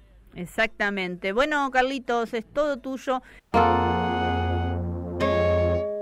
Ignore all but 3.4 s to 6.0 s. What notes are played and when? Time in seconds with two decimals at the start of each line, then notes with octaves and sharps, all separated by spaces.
3.54 F2 A#3 F4 G#4 A4 F#5
5.20 G#3 C#5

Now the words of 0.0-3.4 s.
Exactamente. Bueno, Carlitos, es todo tuyo